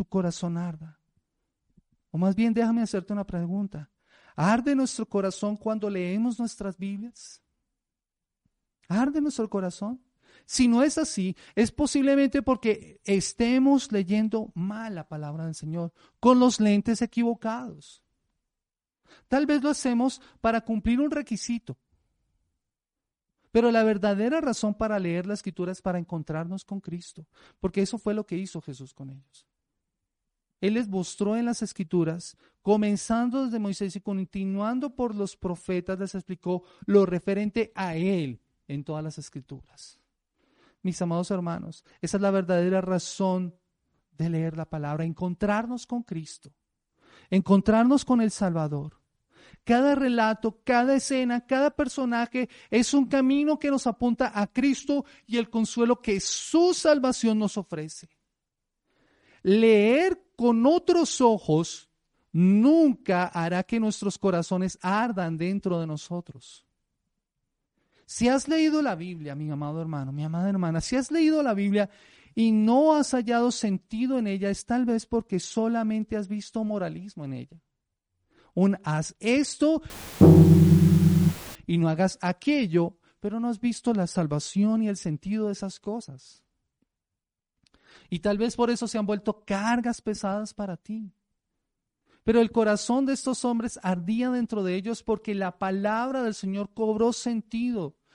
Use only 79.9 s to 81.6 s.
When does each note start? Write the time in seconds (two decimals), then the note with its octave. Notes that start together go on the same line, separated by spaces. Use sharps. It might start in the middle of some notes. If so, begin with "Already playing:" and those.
80.21 F#2 D#3 E3 F#3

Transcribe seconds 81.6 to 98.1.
y no hagas aquello, pero no has visto la salvación y el sentido de esas cosas. Y tal vez por eso se han vuelto cargas pesadas para ti. Pero el corazón de estos hombres ardía dentro de ellos porque la palabra del Señor cobró sentido,